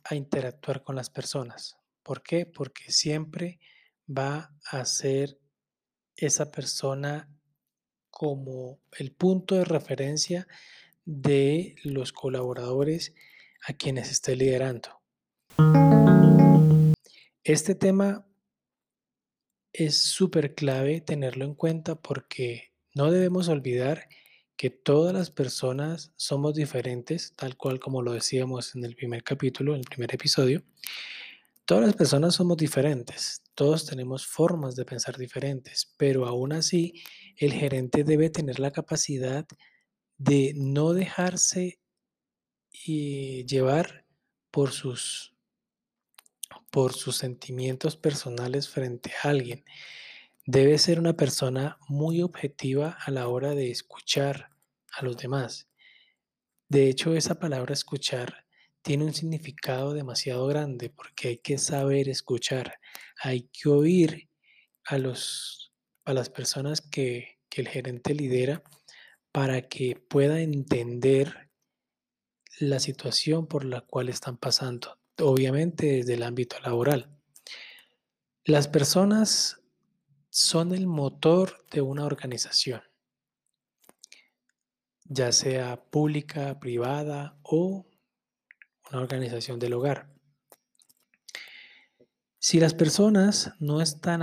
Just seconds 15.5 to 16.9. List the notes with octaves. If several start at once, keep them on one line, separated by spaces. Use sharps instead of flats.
D#3
C#4
A3
F#3
D#3
C#4
D#3
D#3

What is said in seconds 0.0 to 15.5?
a interactuar con las personas. ¿Por qué? Porque siempre va a ser esa persona como el punto de referencia de los colaboradores a quienes esté liderando.